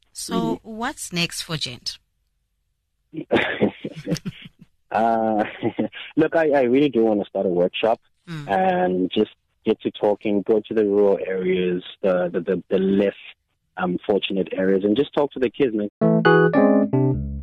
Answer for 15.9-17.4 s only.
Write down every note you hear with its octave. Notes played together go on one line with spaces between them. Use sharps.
E3 A3
E3 F#4 G#4 F#6
G#3 C4 C#4 D5
C3 D4
C#2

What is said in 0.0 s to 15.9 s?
So mm-hmm. what's next for Gent? uh, look, I, I really do want to start a workshop mm. and just get to talking, go to the rural areas, the, the, the, the less um, fortunate areas, and just talk to the kids, man.